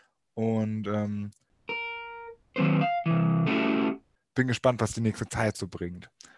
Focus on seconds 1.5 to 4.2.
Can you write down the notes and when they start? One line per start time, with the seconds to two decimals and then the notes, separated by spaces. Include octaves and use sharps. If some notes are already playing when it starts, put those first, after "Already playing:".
1.69 A#4
2.56 D#3 F#3 C4 B4 C5
2.81 F5
3.06 C3 E3
3.46 A3 C#4 E4 F#4 G4 A4